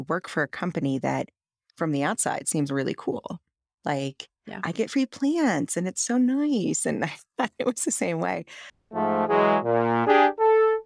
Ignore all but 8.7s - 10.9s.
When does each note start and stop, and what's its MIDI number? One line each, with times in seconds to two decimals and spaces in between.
8.93 9.25 44
8.93 9.25 53
8.93 9.25 57
9.28 9.57 52
9.28 9.57 54
9.28 9.57 56
9.64 10.06 46
10.06 10.26 62
10.06 10.26 67
10.06 10.26 68
10.39 10.74 69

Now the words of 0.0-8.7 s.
work for a company that from the outside seems really cool. Like Yeah. I get free plants and it's so nice. And I thought it was the same way.